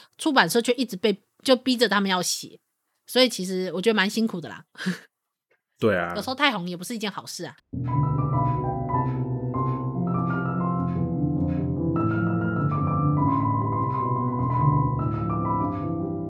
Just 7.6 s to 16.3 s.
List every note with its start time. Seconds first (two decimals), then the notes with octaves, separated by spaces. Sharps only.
7.73 E1
7.88 D2 B5
8.03 E6
8.13 C3
8.18 D6
8.33 B1 B5
8.54 B2
8.64 G5
8.73 B3
8.89 B5
8.93 C2 A5
9.14 B2
9.35 B3
9.54 C2 C6
9.74 C3
9.95 F3
10.07 E6
10.14 C2 D6
10.30 C3 F6
10.46 E6
10.55 F3
10.60 C6
10.76 F1
10.95 E2
11.16 D3
11.36 F2
11.57 C3
11.76 E3
11.96 A2 E6
12.11 F6
12.16 F3
12.27 E6
12.37 A3 F6
12.56 G1 E6
12.71 D6
12.77 F2
12.87 D6
12.98 D3
13.17 A1 B5
13.28 C6
13.38 A2 B5
13.50 C6
13.58 G3 B5
13.72 C6
13.78 C2
13.84 B5
13.94 B2 C6
14.06 B5
14.16 B3 C6
14.28 B5
14.39 E1 C6
14.50 B5
14.59 D2 C6
14.72 B5
14.79 D3
14.99 A2 E6
15.14 E6
15.20 F3
15.30 D6
15.39 C4
15.45 B5
15.59 G2 D6
15.81 E3
16.00 G3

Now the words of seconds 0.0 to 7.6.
出版社却一直被就逼着他们要写，所以其实我觉得蛮辛苦的啦。对啊，有时候太红也不是一件好事啊。